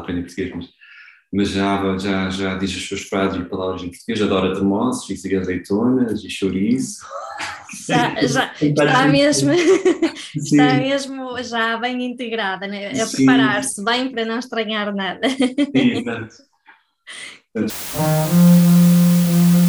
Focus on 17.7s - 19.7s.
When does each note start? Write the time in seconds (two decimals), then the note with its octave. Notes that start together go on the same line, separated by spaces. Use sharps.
17.95 D#3
18.27 F3
18.60 F3
19.25 F3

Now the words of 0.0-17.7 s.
aprender português, mas, mas já, Ava já, já diz as suas frases e palavras em português, adora termossos e azeitonas e chouriço. Já, já está mesmo, está mesmo já bem integrada, né? a preparar-se bem para não estranhar nada. Sim, exato. Portanto,